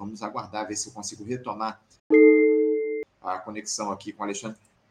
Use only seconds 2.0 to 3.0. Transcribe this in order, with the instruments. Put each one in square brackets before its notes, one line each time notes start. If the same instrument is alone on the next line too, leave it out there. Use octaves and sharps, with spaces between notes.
[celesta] D#4 A4 C7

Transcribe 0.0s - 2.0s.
Vamos aguardar, ver se eu consigo retomar